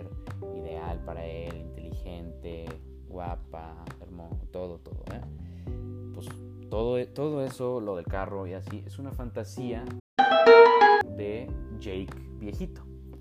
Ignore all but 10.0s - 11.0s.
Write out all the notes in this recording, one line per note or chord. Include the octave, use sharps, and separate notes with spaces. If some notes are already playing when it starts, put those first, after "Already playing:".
G5
E5
A#4
B5
G#4